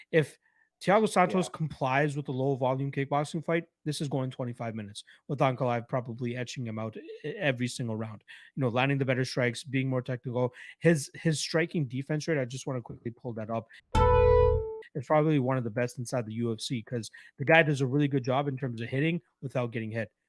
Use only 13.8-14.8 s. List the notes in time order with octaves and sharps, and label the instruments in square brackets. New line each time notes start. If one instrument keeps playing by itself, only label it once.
[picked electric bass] E1 A#1 [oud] A4 [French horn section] B4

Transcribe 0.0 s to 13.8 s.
if Thiago Santos yeah. complies with the low volume kickboxing fight, this is going 25 minutes with Ankalaev probably etching him out every single round. You know, landing the better strikes, being more technical. His his striking defense rate, I just want to quickly pull that up.